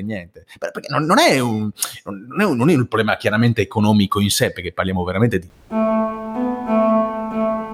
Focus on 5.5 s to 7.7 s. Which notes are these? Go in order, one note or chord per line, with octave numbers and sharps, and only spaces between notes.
A3
B3
A3
A3